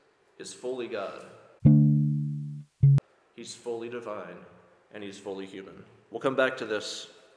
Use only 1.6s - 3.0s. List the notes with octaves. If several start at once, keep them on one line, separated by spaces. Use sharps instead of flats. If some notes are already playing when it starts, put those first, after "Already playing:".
D3 A3 D4
C#3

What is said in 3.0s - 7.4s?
He's fully divine, and He's fully human. We'll come back to this